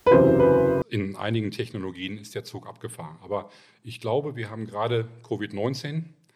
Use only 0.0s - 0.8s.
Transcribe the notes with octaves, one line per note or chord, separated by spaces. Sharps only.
B4
F#1 E2 C3 F#3 C4 C5
B4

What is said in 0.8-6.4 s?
in einigen Technologien ist der Zug abgefahren. Aber ich glaube, wir haben gerade Covid-19,